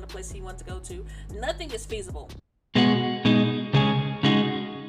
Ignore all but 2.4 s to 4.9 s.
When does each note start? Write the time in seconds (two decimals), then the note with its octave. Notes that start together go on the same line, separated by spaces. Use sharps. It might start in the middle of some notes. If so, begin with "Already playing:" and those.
2.75 B2 G#3 B3 F#4
3.25 B2 G#3 D#4
3.73 C#2 C#3 G#3 C#4 G#4
4.23 C#3 G#3 D#4 F#4